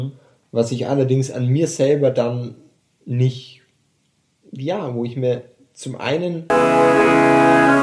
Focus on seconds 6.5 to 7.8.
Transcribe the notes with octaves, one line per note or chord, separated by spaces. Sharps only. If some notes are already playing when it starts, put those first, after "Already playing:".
Already playing: C#3 E3 G#3 B3 E4
C#3 E3 G#3 B3 E4
C#4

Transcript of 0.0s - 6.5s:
was ich allerdings an mir selber dann nicht, ja, wo ich mir zum einen